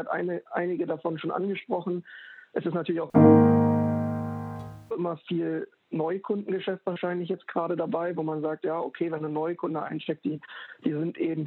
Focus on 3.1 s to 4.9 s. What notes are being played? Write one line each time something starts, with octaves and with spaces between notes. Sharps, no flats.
G#2 D#3 A#3 D#4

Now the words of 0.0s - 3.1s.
hat eine, einige davon schon angesprochen. Es ist natürlich auch